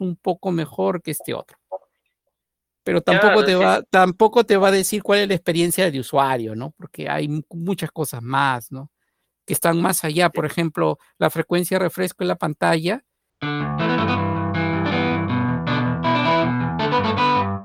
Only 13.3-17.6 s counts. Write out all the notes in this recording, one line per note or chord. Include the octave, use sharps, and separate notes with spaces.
D3
D2
E3 A3
B3
G2 A3
B3
E3
G2
E3
G2
D4
E3 B3
G2
B2
E2
B2 D3 D4
E2
B2 E4
D4
E2 E3 E4
B2
E2
D3 A3 A4
B3 B4
G2
A3 A4
D3 B3 B4
G2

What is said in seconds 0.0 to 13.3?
un poco mejor que este otro. Pero tampoco, te va, tampoco te va a decir cuál es la experiencia de usuario, ¿no? Porque hay muchas cosas más, ¿no? Que están más allá. Por ejemplo, la frecuencia de refresco en la pantalla